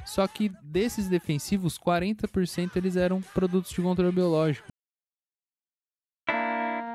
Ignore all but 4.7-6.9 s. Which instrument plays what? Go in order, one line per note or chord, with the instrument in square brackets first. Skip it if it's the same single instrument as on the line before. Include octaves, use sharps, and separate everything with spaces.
[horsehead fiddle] A#3 [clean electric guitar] D4 E4